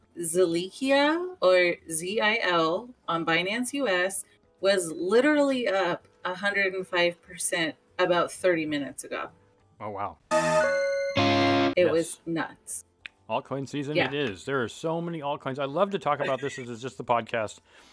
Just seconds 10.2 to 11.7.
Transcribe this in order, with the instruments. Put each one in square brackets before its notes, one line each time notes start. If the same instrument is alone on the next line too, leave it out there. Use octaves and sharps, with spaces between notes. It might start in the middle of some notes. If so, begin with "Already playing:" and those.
[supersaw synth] E2 D#5 A5
[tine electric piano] C#5 F#6 [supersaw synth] C7
[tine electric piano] G#2 [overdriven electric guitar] C#4 F4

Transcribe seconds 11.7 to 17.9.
It yes. was nuts. Altcoin season yeah. it is. There are so many altcoins. I love to talk about this as just the podcast,